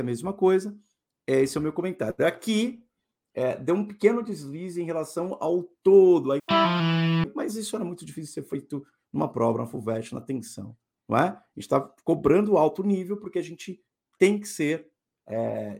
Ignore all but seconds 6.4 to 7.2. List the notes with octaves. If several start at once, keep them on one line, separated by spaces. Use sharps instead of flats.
G3 E4
F3
E3